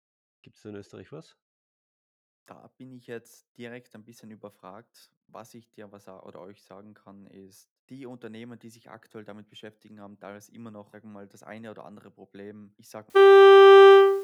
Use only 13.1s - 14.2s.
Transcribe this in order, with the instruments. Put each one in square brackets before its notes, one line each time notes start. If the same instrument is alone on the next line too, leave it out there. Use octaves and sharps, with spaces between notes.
[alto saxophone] G4